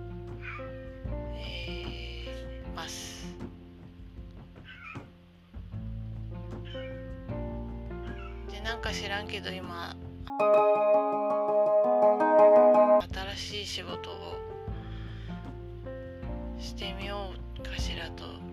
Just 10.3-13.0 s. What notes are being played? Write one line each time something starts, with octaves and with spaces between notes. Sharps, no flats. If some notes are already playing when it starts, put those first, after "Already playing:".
Already playing: C#4
G#3 D#6
G#3 D#6
G#3
C#4
G#3
C#4
G#3
G#3
B3
G#3
D#4
G#3
B3
G#3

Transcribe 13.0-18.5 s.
新しい仕事をしてみようかしらと